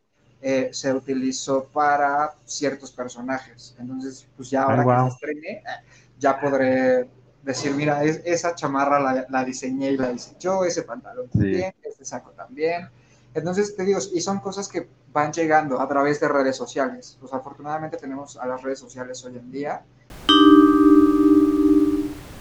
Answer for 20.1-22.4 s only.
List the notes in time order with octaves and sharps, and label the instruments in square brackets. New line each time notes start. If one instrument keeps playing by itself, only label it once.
[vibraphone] D4 D#4 G4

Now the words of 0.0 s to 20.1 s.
eh, se utilizó para ciertos personajes. Entonces, pues ya ahora que se estrene, eh, ya podré decir, mira, esa chamarra la, diseñé y la hice yo, ese pantalón también, este saco también. Entonces, te digo, y son cosas que van llegando a través de redes sociales. Pues afortunadamente tenemos a las redes sociales hoy en día